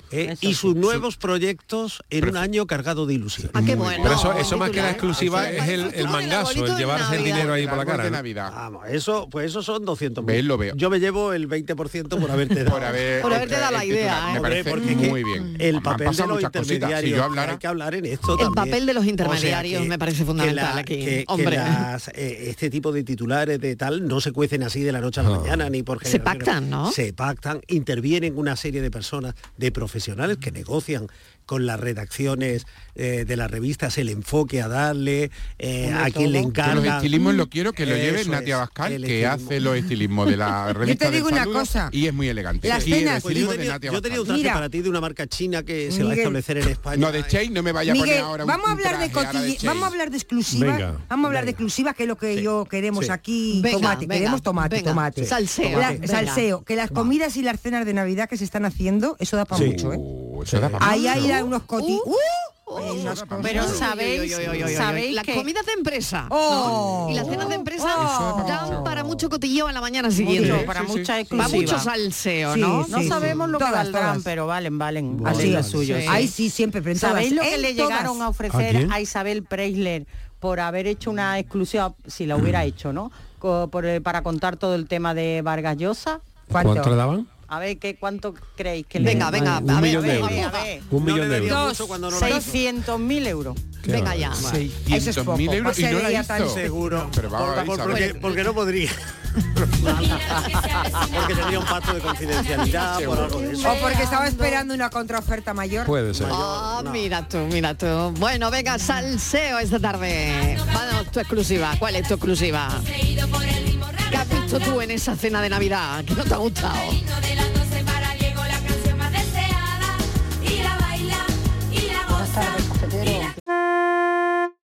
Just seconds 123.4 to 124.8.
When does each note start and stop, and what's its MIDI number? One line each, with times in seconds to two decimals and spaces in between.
123.48 124.44 65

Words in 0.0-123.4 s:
eh, y sus nuevos proyectos en un año cargado de ilusión. Ah, qué bueno. Pero eso, más que la titular. exclusiva es el, el mangazo, el llevarse el dinero ahí por la cara. de. Navidad. Vamos, eso, pues eso son 200 Ves, lo veo. Yo me llevo el 20% por haberte dado. Por haber, Por haberte dado la idea, titular. ¿eh? Me parece porque muy bien. El papel de los intermediarios. Si yo hablara, hay que hablar en esto El también. papel de los O sea, intermediarios me parece fundamental aquí, que, que hombre. las, eh, este tipo de titulares de tal no se cuecen así de la noche a la mañana ni por Se pactan, ¿no? Se pactan, intervienen una serie de personas, de profesionales que negocian con las redacciones eh, de las revistas el enfoque a darle, eh, a quien le encarga. Los estilismos lo quiero que lo lleve Eso Natia es, Bascal, que hace los estilismos de la revista te digo una cosa. y es muy elegante. Las y el cenas- Pues yo estilismo de tenía, Natia yo tenía un traje Mira. para ti de una marca china que se va a Miguel. establecer en España. No, de Chain no me vaya a poner Miguel, ahora un- vamos a hablar de Chain. vamos a hablar de exclusivas, Venga. vamos a hablar de exclusivas que es lo que yo queremos Sí. aquí, Venga, tomate, venga, queremos tomate, venga. tomate. Salseo, La- salseo, que las comidas y las cenas de Navidad que se están haciendo, eso da para Sí. mucho, ¿eh? Uh, eso da pa' Ahí hay unos coti. Pero sabéis, las comidas de empresa Oh. ¿no? y las cenas de empresa Oh. dan para mucho cotilleo a la mañana siguiente Mucho, para Sí, mucha va exclusiva. mucho salseo Sí, no No sí, sabemos lo que Todas, valdrán, todas. pero valen, valen. Vale, Valen lo suyo. Ahí sí, siempre, en ¿Sabéis lo que le todas. llegaron a ¿A ofrecer a, Isabel Preisler por haber hecho una exclusiva, si la hubiera hecho, ¿no? Por el- para contar todo el tema de Vargas Llosa? ¿Cuánto? ¿Cuánto le daban? A ver, ¿qué, ¿cuánto creéis que le venga venga Un a ver, millón de a ver, euros. a ver. Un No millón de euros. mucho cuando no lo hizo. 600.000 euros. Qué venga ya Eso es poco. 600.000 euros y no la tan. Seguro. Pero vamos Por- porque, porque no podría. porque tenía un pacto de confidencialidad por algo de eso. O porque estaba esperando una contraoferta mayor. Puede ser. Ah, mira tú, mira tú. Bueno, venga, salseo esta tarde. Vamos, tu exclusiva. ¿Cuál es tu exclusiva? ¿Qué has visto tú en esa cena de Navidad? que no te ha gustado? Buenas tardes, cafetero,